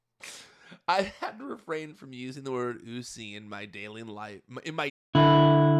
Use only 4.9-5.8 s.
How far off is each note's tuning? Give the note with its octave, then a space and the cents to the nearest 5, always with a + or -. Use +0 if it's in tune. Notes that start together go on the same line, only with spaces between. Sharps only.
D3 +0 E4 +0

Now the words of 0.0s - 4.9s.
I had to refrain from using the word Usi in my daily life in my